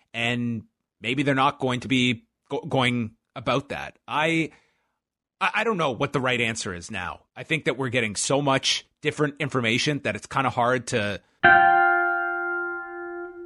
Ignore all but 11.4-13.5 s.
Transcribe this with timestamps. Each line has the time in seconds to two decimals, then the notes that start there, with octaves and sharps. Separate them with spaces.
11.44 F4 G5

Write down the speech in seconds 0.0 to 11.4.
and maybe they're not going to be go- going about that. I I, don't know what the right answer is now. I think that we're getting so much different information that it's kind of hard to